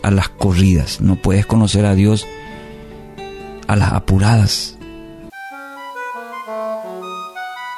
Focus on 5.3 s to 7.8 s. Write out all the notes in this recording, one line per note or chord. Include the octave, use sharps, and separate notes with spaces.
G5
C#4
B5
B4
A#3
C6
A3
F#3
D#6
F#5
B5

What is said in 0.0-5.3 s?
a las corridas, no puedes conocer a Dios a las apuradas.